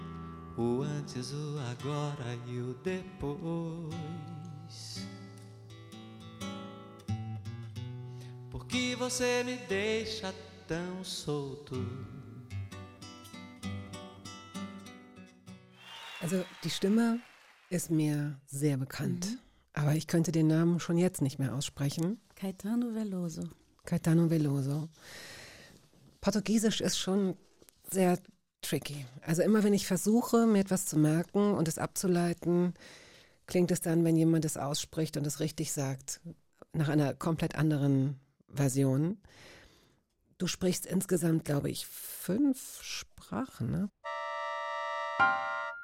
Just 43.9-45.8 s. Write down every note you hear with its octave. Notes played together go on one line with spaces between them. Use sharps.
D5 E5 A#5
G5 C6 F6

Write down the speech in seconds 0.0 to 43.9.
o antes, o agora e o depois. Por que você me deixa tão solto? Also die Stimme ist mir sehr bekannt, aber ich könnte den Namen schon jetzt nicht mehr aussprechen. Caetano Veloso. Caetano Veloso. Portugiesisch ist schon sehr tricky. Also immer wenn ich versuche, mir etwas zu merken und es abzuleiten, klingt es dann, wenn jemand es ausspricht und es richtig sagt, nach einer komplett anderen Version. Du sprichst insgesamt, glaube ich, fünf Sprachen, ne?